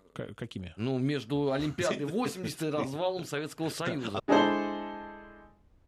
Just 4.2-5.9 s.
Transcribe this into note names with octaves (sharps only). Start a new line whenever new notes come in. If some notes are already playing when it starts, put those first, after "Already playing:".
D3 G#3 D4 E4 A4 C5